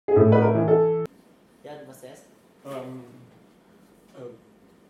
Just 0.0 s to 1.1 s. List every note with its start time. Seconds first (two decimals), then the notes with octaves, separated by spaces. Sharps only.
0.08 G#4
0.16 A2 A4
0.32 B4
0.42 A#4
0.55 E3
0.68 A4